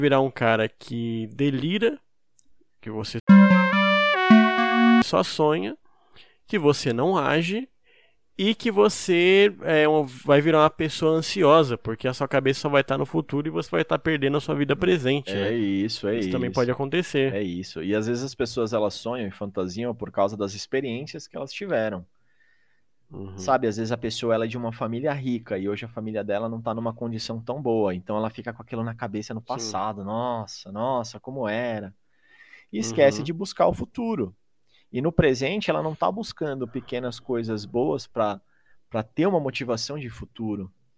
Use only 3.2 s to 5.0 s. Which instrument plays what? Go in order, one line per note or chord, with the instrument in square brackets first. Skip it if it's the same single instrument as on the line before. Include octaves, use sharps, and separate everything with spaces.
[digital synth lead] G3 [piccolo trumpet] C5
[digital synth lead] F#3
[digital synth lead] G3 [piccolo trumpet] D5
[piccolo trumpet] F#4
[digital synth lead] A3
A#3